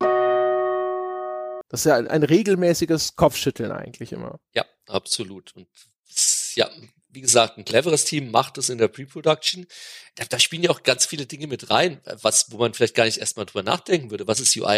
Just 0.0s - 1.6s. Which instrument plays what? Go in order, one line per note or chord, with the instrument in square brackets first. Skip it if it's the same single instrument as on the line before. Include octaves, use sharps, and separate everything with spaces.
[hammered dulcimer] F#4 D#5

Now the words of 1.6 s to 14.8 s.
Das ist ja ein, ein regelmäßiges Kopfschütteln eigentlich immer. Ja, absolut. Und ja, wie gesagt, ein cleveres Team macht es in der Pre-Production. Da, da, spielen ja auch ganz viele Dinge mit rein, was, wo man vielleicht gar nicht erstmal drüber nachdenken würde. Was ist UI?